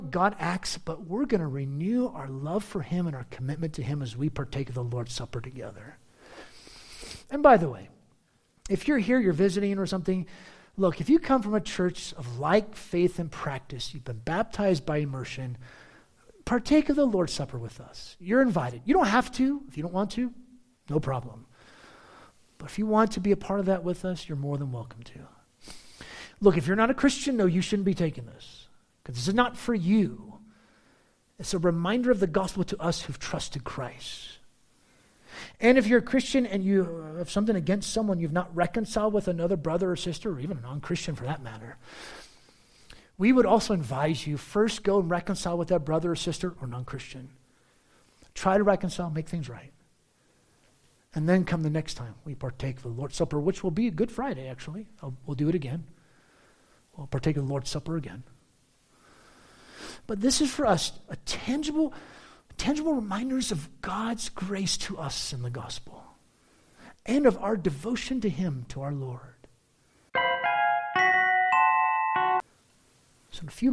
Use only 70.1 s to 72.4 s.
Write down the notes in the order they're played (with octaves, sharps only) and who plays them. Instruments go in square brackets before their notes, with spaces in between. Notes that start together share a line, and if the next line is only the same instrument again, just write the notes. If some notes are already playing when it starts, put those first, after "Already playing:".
[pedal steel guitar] C5 F5 B5
F5 G#5
[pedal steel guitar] F#4 [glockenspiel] A#6 B6
[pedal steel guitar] F#5
[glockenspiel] A5 C6 E7
[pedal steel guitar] F#4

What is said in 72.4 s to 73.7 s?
So, in a few